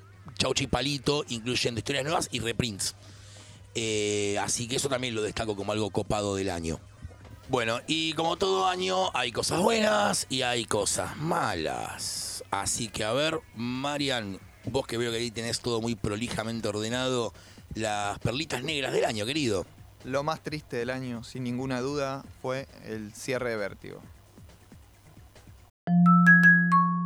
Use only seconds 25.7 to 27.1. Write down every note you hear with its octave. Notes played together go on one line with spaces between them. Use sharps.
F3
E6
G#6
G#6
C#6